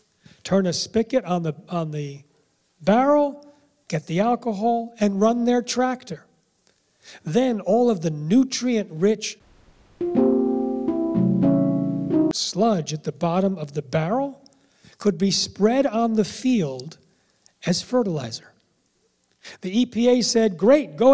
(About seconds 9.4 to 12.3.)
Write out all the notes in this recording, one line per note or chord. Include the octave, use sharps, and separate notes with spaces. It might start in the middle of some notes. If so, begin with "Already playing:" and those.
F4
A#3 C4 G4
E4
C3 F#3 A3
D#3 C#4 E5
D#4 E4 F#4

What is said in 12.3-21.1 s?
sludge at the bottom of the barrel could be spread on the field as fertilizer. The EPA said, Great, go